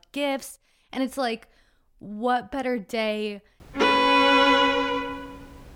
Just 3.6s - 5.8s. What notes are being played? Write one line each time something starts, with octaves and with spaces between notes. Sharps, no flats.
C#4 B4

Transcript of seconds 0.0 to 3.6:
gifts. And it's like, what better day